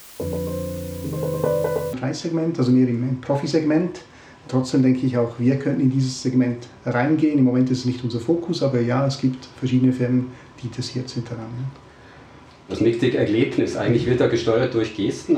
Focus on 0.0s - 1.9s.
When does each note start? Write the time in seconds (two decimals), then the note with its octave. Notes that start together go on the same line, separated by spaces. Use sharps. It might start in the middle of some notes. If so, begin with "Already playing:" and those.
0.19 F2 D3 F3 B4
0.33 B4
0.47 C5
1.03 C3 D#3 G#3 C4
1.13 C5
1.23 B4
1.33 C5
1.44 B4 D5
1.64 B4
1.76 B4